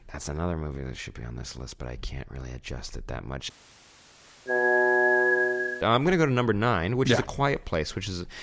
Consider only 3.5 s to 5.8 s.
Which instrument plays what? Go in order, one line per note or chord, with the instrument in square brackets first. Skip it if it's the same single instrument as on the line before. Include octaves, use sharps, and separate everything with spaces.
[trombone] B2 [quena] G#6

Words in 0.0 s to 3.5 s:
That's another movie that should be on this list, but I can't really adjust it that much.